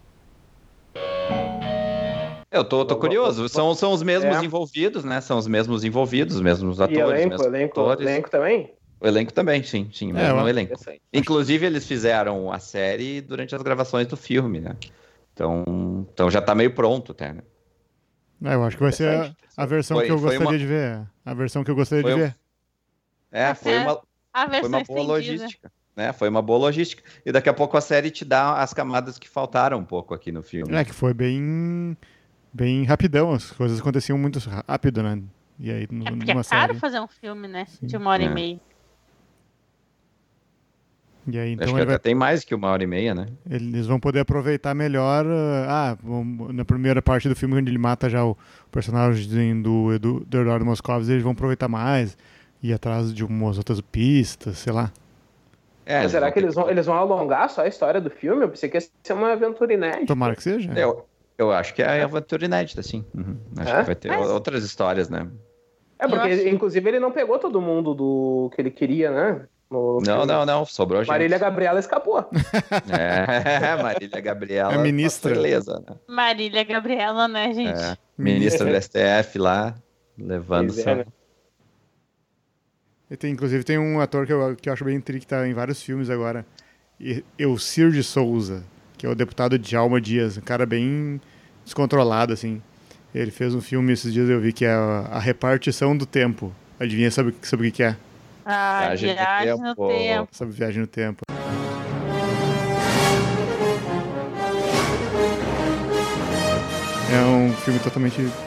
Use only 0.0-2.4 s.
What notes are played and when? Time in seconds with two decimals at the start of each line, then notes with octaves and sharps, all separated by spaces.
0.96 A#4 C#5
1.29 B1 A3 F#5
1.61 D#2 D#5